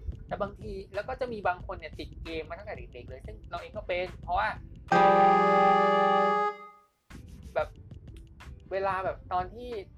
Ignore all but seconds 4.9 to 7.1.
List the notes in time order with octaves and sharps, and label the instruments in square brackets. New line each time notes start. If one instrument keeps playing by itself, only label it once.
[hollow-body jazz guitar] F3 G3 [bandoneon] G#4 [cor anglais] D5 [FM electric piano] G5